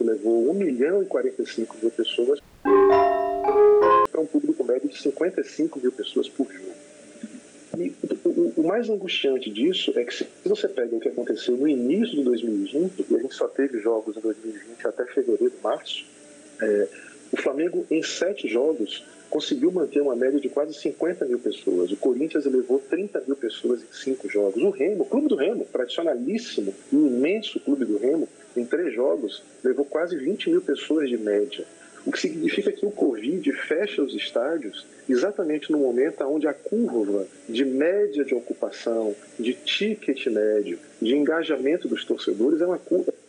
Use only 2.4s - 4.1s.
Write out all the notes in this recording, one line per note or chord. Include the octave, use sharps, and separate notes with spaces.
D4 F#4 G4
E5 F5 B5 E6
G#4 G#5
F4 C5 D5 C6